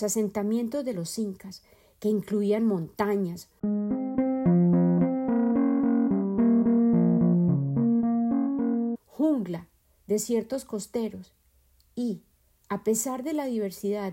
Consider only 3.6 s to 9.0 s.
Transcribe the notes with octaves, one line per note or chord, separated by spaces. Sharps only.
G#3
C4
C4
F3
C4
C4
A#3
C#4
A#3
G3
A#3
A#3
F3
F3
C#3
A#3
A#3
C#4
A#3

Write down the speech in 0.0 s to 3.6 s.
asentamientos de los incas, que incluían montañas,